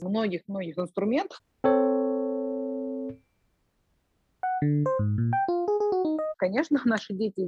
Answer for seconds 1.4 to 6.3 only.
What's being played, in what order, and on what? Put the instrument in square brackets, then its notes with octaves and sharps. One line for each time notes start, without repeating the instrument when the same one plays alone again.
[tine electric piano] C4 A4 C#5
[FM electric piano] F#5
D3
C5
G#2
A#2
G5
F4
G#4
G#4
F#4
D#4
D#5